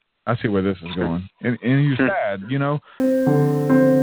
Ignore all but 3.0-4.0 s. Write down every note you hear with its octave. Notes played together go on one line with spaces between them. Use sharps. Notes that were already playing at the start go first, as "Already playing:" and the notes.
Already playing: C4
D3
C4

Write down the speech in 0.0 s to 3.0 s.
I see where this is going. And, and you're sad, you know,